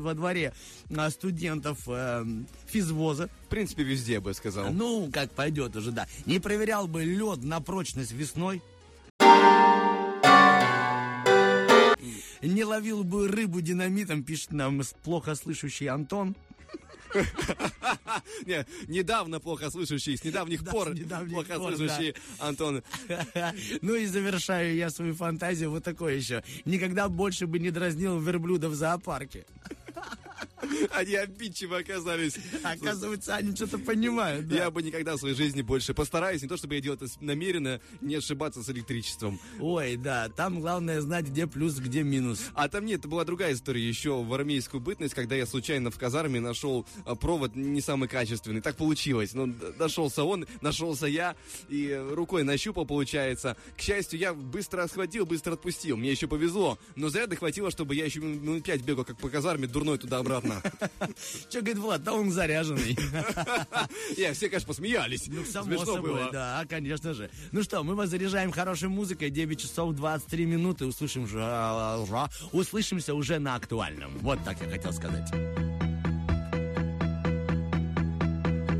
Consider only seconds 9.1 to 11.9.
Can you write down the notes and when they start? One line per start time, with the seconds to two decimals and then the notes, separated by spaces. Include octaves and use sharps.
9.20 G3 G#3 A#3 D4 G4 A#5
10.23 G3 C#4 A#4 C5 D5 F#5
10.60 B2
11.26 G3 B4
11.68 A#3 B3 G#4 A4 B4 D5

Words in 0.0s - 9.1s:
во дворе а, студентов эм, физвоза. В принципе, везде бы сказал. Ну, как пойдет уже, да. Не проверял бы лед на прочность весной.